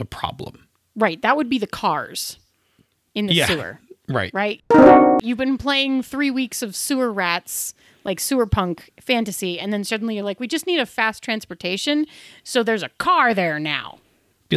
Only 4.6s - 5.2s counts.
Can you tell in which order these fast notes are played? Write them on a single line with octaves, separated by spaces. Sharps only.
A#4 D#4 C4 D4 F#4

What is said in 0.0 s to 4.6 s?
a problem. Right. That would be the cars in the Yeah. sewer. Right. Right.